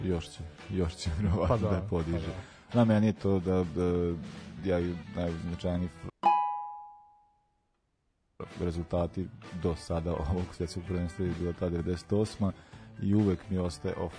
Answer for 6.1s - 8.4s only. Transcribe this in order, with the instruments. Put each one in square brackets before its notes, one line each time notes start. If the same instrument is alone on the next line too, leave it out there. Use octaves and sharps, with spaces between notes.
[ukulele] G#5 B5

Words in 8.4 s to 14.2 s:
rezultati do sada ovog svjetskog prvenstva je bila ta 98 i uvek mi ostaje, oh